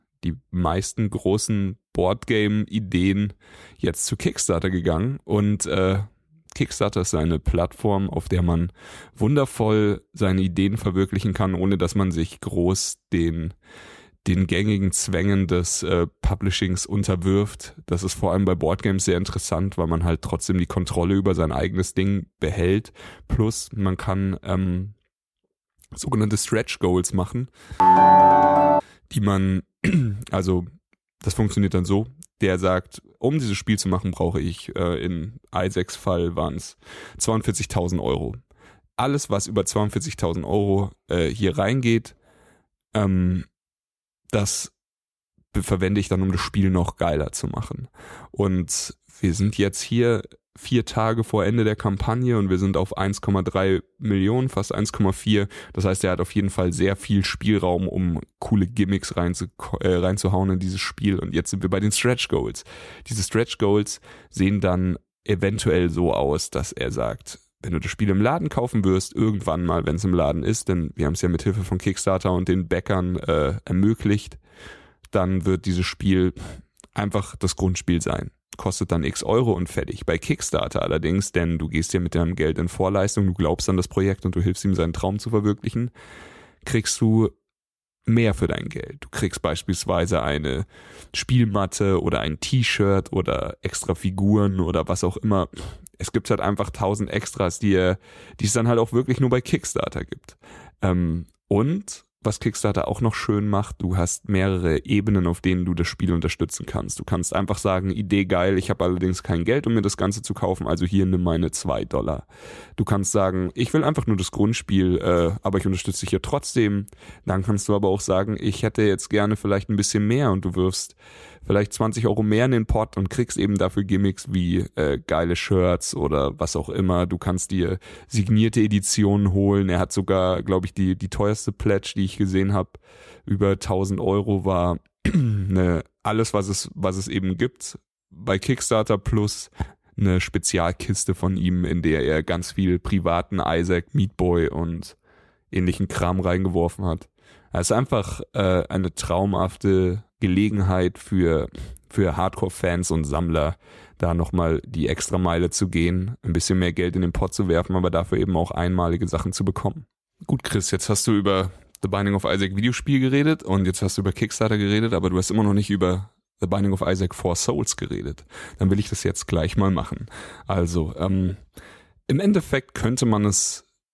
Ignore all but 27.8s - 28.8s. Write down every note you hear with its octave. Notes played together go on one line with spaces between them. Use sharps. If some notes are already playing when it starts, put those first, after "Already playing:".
Already playing: F#2 A5
D3 G5
F#2
F#5
D3
E5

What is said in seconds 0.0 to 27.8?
die meisten großen Boardgame-Ideen jetzt zu Kickstarter gegangen und äh, Kickstarter ist eine Plattform, auf der man wundervoll seine Ideen verwirklichen kann, ohne dass man sich groß den den gängigen Zwängen des äh, Publishings unterwirft. Das ist vor allem bei Boardgames sehr interessant, weil man halt trotzdem die Kontrolle über sein eigenes Ding behält. Plus man kann ähm, sogenannte Stretch Goals machen,